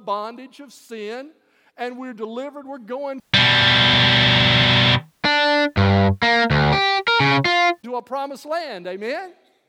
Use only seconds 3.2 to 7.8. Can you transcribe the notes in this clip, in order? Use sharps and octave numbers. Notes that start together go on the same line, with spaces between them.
B2 G3
D4
G2
A#3
D2
G4
A#4
C#3
F4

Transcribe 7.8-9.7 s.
to a promised land. Amen?